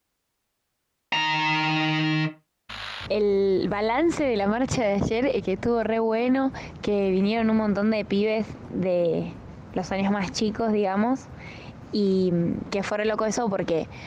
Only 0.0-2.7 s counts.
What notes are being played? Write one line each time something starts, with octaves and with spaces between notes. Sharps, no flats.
D#3 A#5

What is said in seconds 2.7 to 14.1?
El balance de la marcha de ayer es que estuvo re bueno, que vinieron un montón de pibes de los años más chicos, digamos, y que fue re loco eso porque